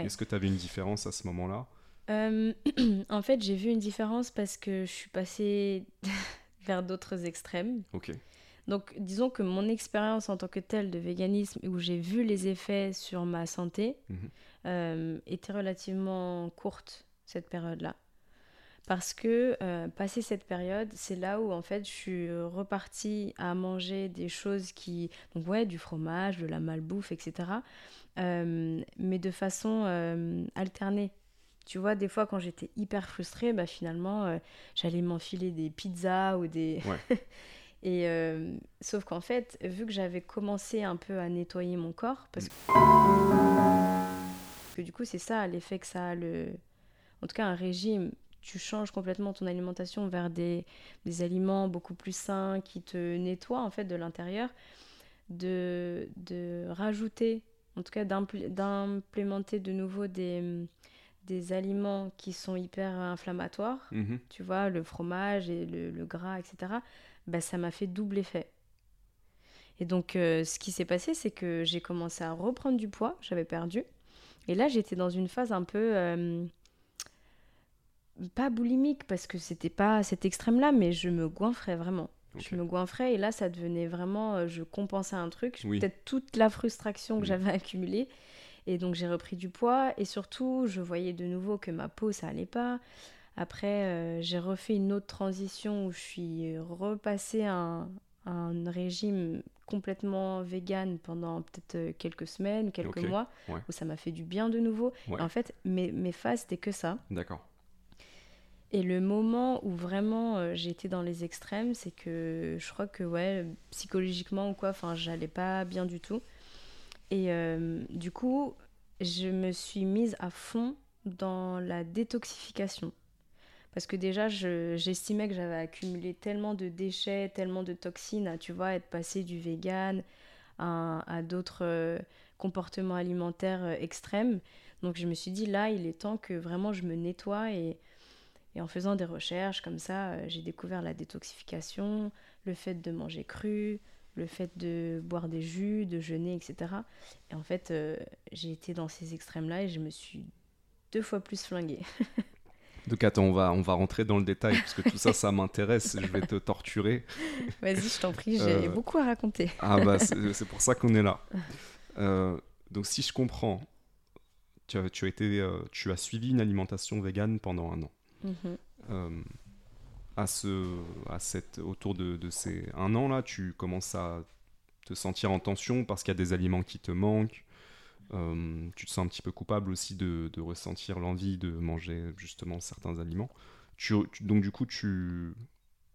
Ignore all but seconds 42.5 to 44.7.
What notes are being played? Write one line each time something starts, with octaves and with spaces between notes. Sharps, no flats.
C6
D2 B5
G3
F#2
F#2